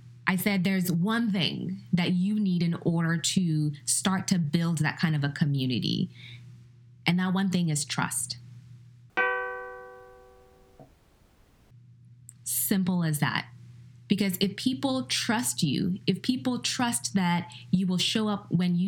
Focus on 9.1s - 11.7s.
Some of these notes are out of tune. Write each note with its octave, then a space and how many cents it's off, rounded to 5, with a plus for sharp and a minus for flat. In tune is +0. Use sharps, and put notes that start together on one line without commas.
G4 -45 B4 +0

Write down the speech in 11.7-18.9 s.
Simple as that. Because if people trust you, if people trust that you will show up when you